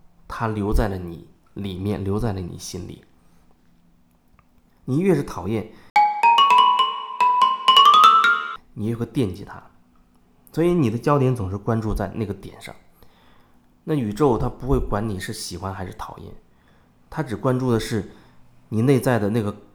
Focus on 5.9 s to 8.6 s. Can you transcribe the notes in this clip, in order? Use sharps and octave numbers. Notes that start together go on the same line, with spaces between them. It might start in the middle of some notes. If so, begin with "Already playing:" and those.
G#5
A#5
C#6
B5
C6
C6
B5
C6
C6
C#6
D6
D#6
E6
F6